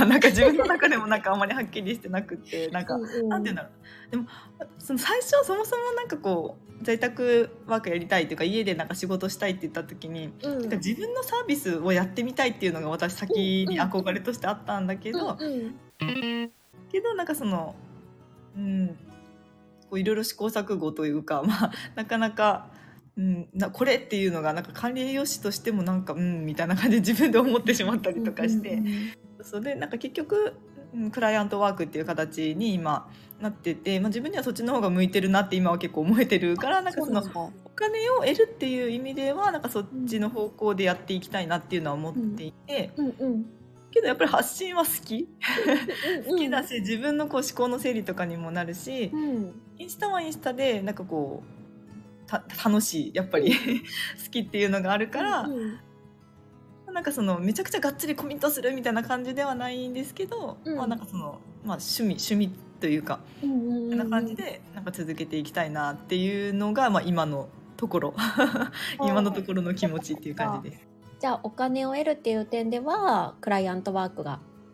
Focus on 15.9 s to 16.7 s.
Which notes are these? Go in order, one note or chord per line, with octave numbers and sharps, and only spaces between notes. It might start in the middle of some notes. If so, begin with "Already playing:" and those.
D#3
B3
C4
A#3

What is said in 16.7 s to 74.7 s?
けどなんかそのうんいろいろ試行錯誤というか まあなかなか。うん、なこれっていうのがなんか管理栄養士としてもなんかうんみたいな感じで自分で思ってしまったりとかして、うんうんそれでなんか結局うんクライアントワークっていう形に今なってて、まあ、自分にはそっちの方が向いてるなって今は結構思えてるからなんかそのお金を得るっていう意味ではなんかそっちの方向でやっていきたいなっていうのは思っていて、うんうんけどやっぱり発信は好き。うん好きだし自分のこう思考の整理とかにもなるしうん。インスタはインスタでなんかこうた楽しいやっぱり好きっていうのがあるから、うんなんかそのめちゃくちゃがっつりコミットするみたいな感じではないんですけど、うん。まあなんかその、まあ、趣味趣味というかうんうんうん。こんな感じでなんか続けていきたいなっていうのが、まあ、今のところ今のところの気持ちっていう感じです。じゃあお金を得るっていう点ではクライアントワークが